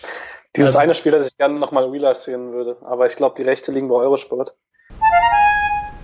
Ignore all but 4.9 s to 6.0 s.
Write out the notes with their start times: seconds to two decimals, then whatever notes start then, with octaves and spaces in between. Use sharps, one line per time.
5.02 A5
5.12 F5
5.21 A#5
5.31 G#5